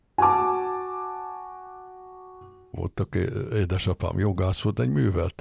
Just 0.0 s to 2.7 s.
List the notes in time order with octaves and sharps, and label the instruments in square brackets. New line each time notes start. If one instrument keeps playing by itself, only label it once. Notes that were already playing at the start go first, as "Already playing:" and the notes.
[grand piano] F#4 D6 [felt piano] G#5 A5